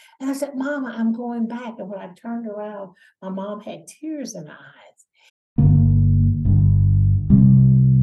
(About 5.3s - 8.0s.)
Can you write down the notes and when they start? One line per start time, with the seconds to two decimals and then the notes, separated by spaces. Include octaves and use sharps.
5.58 G1 G2 D3 A#3
6.45 G1 G2 D3
7.30 C2 C3 G3